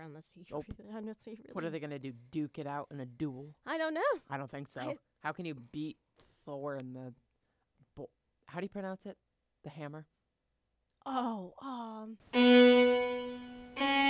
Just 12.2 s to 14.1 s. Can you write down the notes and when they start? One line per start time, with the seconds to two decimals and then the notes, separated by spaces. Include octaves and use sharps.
12.34 B3
13.77 C#4